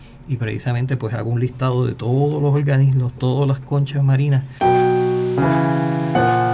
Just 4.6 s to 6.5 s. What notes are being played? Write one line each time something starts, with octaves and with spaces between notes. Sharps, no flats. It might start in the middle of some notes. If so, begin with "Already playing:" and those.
B2 F#3 G5
C#3 E3
A#2 F3 F#5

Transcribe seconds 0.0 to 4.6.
Y precisamente pues hago un listado de todos los organismos, todas las conchas marinas